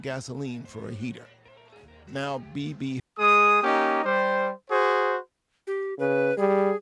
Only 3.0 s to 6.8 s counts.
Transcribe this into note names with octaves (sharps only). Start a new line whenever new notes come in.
G#3 G#4 D#6
A#3 C#4 D#4 G4
G3 C5
F#4 G#4 C5
G4
C#3 B4
G3 G#4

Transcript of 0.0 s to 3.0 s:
gasoline for a heater. Now, BB